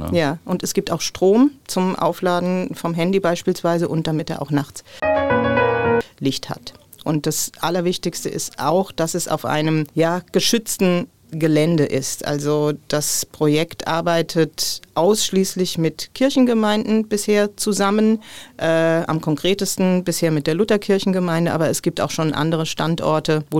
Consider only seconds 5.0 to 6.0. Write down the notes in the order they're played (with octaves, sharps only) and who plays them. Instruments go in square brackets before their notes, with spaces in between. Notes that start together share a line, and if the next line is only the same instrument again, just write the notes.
[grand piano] C#4 D#5
C#5
A#2 B4
C#5
A#3 B4
A#2 A#4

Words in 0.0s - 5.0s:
Ne? Ja, und es gibt auch Strom zum Aufladen vom Handy beispielsweise und damit er auch nachts